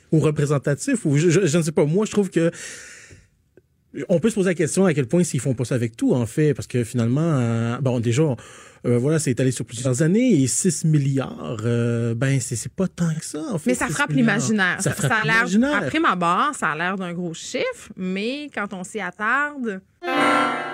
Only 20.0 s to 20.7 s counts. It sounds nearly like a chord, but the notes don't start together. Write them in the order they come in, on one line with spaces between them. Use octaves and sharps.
F4 C4 D4 D#3 B2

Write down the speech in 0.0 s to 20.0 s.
ou représentatif ou je, je, je, ne sais pas. Moi, je trouve que on peut se poser la question à quel point s'ils font pas ça avec tout en fait, parce que finalement, euh, bon déjà. Euh, voilà, c'est étalé sur plusieurs années et 6 milliards, euh, ben c'est pas tant que ça en fait. Mais ça frappe l'imaginaire. Ça, ça, frappe a l'air, l'imaginaire. après ma barre, ça a l'air d'un gros chiffre, mais quand on s'y attarde,